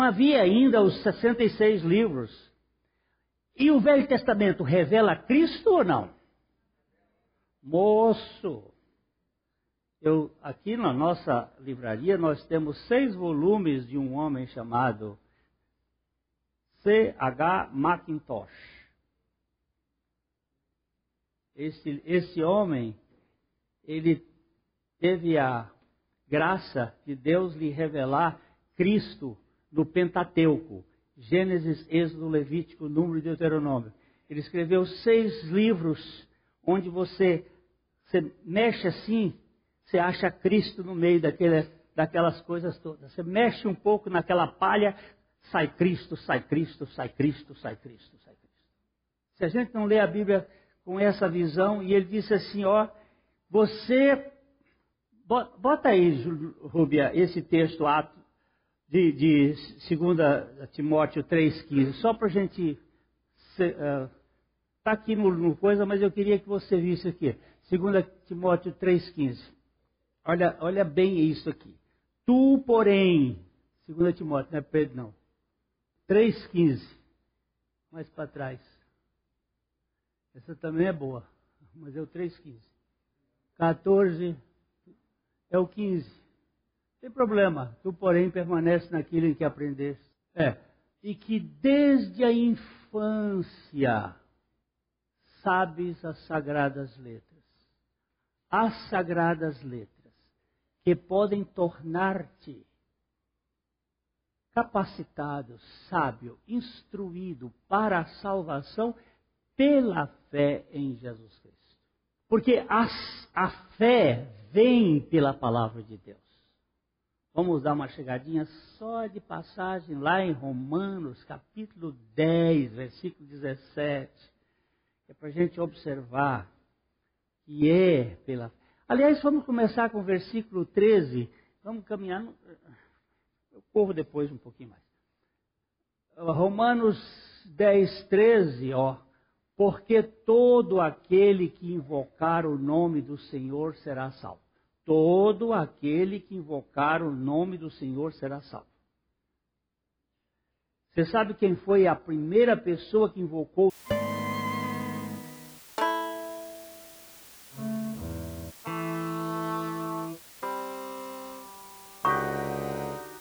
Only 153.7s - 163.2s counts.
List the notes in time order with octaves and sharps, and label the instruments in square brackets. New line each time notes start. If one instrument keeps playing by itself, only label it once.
[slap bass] G#2 A3 [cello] D#3 B3 [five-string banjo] D5 [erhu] C6
[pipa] A3 E4
[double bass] C#3 A3
E2 G#2
[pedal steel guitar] E3 [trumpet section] A3
[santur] G3 [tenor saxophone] C4
[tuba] C#2 [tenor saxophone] D3 [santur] D#4 F#4 G4 [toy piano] C#6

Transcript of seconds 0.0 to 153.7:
havia ainda os 66 livros. E o Velho Testamento revela Cristo ou não? Moço, eu, aqui na nossa livraria nós temos seis volumes de um homem chamado C.H. Macintosh. Esse, esse homem, ele teve a graça de Deus lhe revelar Cristo no Pentateuco. Gênesis, Êxodo, Levítico, Número e Deuteronômio. Ele escreveu seis livros onde você, você mexe assim, você acha Cristo no meio daquele, daquelas coisas todas. Você mexe um pouco naquela palha, sai Cristo, sai Cristo, sai Cristo, sai Cristo, sai Cristo. Se a gente não lê a Bíblia com essa visão, e ele disse assim, ó, você, bota aí, Rubia, esse texto, Atos, de, de 2 Timóteo 3,15, só para a gente. Está uh, aqui no, no, coisa, mas eu queria que você visse aqui. 2 Timóteo 3,15. Olha, olha bem isso aqui. Tu, porém, 2 Timóteo, não é Pedro, não. 3,15. Mais para trás. Essa também é boa, mas é o 3,15. 14 é o 15 tem problema. Tu, porém, permanece naquilo em que aprendeste. É. E que desde a infância sabes as sagradas letras. As sagradas letras que podem tornar-te capacitado, sábio, instruído para a salvação pela fé em Jesus Cristo. Porque a, a fé vem pela palavra de Deus. Vamos dar uma chegadinha só de passagem lá em Romanos, capítulo 10, versículo 17. É para a gente observar que é pela. Aliás, vamos começar com o versículo 13. Vamos caminhando. Eu corro depois um pouquinho mais. Romanos 10, 13, ó. Porque todo aquele que invocar o nome do Senhor será salvo. Todo aquele que invocar o nome do Senhor será salvo. Você sabe quem foi a primeira pessoa que invocou